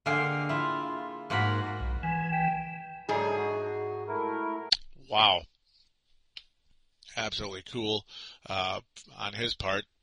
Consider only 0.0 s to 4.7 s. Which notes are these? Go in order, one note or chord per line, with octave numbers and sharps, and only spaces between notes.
D3 A#3 G#4 F5 G5 C6
E4 F4
G#2 A#3 F#4 A#4 B5
B1
E3 G#5
G5
G#2 F#3 D4 E4 G#4
F#4
A3 E4 A#4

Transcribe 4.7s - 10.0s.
wow. Absolutely cool, uh, on his part.